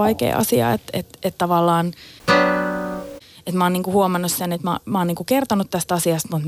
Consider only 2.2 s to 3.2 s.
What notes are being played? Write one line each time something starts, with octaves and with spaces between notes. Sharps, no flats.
F#3 B3 D4 G4